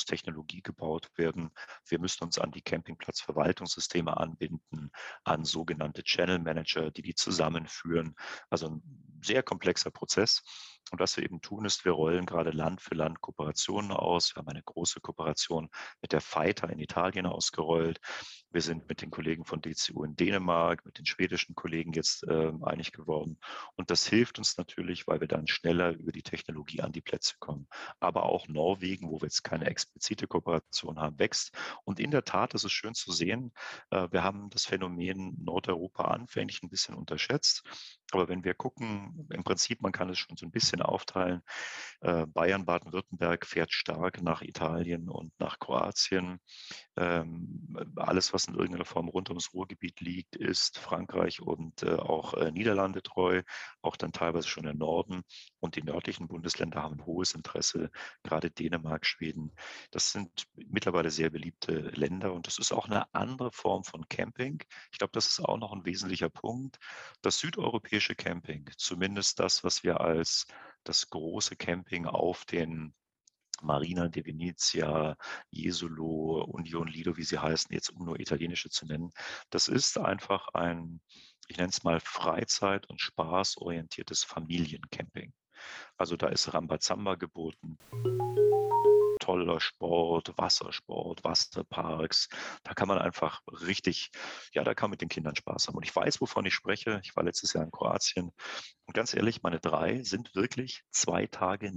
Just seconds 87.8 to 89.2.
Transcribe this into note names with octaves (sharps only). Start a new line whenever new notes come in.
A#2
F#4
G#5
G#4
G5
A#5
G#4
C6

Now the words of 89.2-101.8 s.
toller Sport, Wassersport, Wasserparks. Da kann man einfach richtig, ja, da kann man mit den Kindern Spaß haben. Und ich weiß, wovon ich spreche. Ich war letztes Jahr in Kroatien. Und ganz ehrlich, meine drei sind wirklich zwei Tage